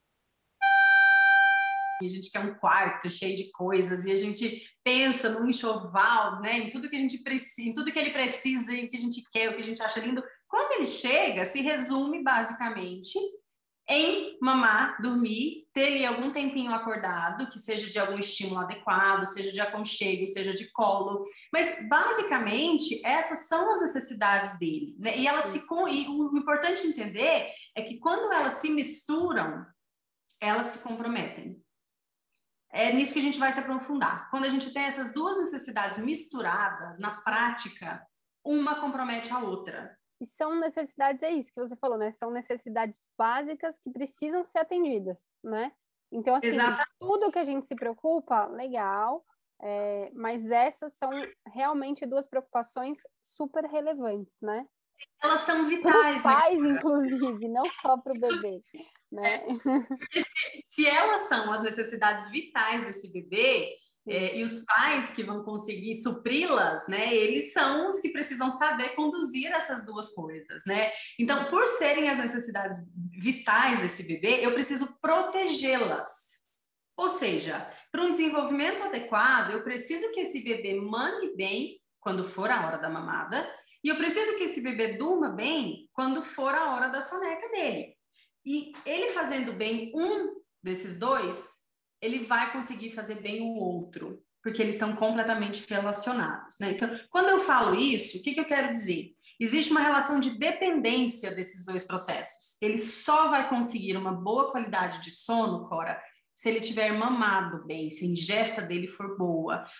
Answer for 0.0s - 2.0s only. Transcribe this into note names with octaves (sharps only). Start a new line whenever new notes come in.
G5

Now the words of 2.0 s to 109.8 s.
e a gente quer um quarto cheio de coisas, e a gente pensa no enxoval, né, em tudo que a gente precisa, em tudo que ele precisa, e o que a gente quer, o que a gente acha lindo, quando ele chega, se resume basicamente em mamar, dormir, ter ali algum tempinho acordado, que seja de algum estímulo adequado, seja de aconchego, seja de colo. Mas, basicamente, essas são as necessidades dele. Né? E elas se. E o importante entender é que quando elas se misturam, elas se comprometem. É nisso que a gente vai se aprofundar. Quando a gente tem essas duas necessidades misturadas, na prática, uma compromete a outra. E são necessidades, é isso que você falou, né? São necessidades básicas que precisam ser atendidas, né? Então, assim, Exatamente. tudo que a gente se preocupa, legal, é, mas essas são realmente duas preocupações super relevantes, né? Elas são vitais. Para os pais, né? inclusive, não só para o bebê. Né? É. Se elas são as necessidades vitais desse bebê, é, e os pais que vão conseguir supri-las, né, eles são os que precisam saber conduzir essas duas coisas, né? Então, por serem as necessidades vitais desse bebê, eu preciso protegê-las. Ou seja, para um desenvolvimento adequado, eu preciso que esse bebê mame bem quando for a hora da mamada, e eu preciso que esse bebê durma bem quando for a hora da soneca dele. E ele fazendo bem um desses dois, ele vai conseguir fazer bem o outro, porque eles estão completamente relacionados. Né? Então, quando eu falo isso, o que, que eu quero dizer? Existe uma relação de dependência desses dois processos. Ele só vai conseguir uma boa qualidade de sono, Cora, se ele tiver mamado bem, se a ingesta dele for boa.